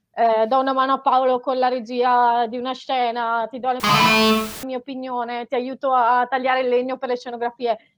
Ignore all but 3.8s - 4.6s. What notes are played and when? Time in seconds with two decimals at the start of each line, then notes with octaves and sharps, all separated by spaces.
3.84 G#3
3.89 D3
3.95 A3
4.00 E3
4.05 A3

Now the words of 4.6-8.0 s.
mia opinione, ti aiuto a tagliare il legno per le scenografie.